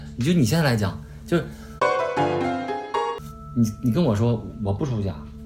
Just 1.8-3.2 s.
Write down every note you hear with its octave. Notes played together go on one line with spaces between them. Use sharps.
B4 C5 D5 F#5 C6 C#6
B4 E5
G1 D3 F3 F4 G#5
C4 F5
G#4
G#4 A#4 A#5 C#6